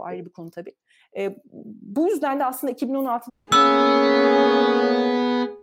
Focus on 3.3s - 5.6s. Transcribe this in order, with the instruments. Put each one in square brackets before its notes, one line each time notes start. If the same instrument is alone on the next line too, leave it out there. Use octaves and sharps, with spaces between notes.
[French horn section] A#3 C#4 [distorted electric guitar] B3 [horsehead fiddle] G#4 [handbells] E6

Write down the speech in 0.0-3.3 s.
ayrı bir konu tabii. E, bu yüzden de aslında 2016